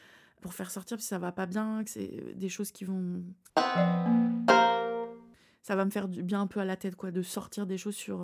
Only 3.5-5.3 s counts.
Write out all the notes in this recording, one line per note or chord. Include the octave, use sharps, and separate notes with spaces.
B3 C4 B4
F3 D5
A#3
A#3 G4 A#4 C5